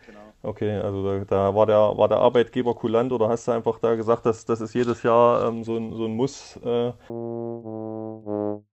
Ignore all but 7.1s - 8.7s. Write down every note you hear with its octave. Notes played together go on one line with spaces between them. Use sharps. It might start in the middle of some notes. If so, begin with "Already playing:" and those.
Already playing: A#2
A2
G#2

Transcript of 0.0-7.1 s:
Genau. Okay, also da, da, war, der, war der Arbeitgeber kulant oder hast du einfach da gesagt, dass das ist jedes Jahr ähm, so, ein, so ein Muss, äh,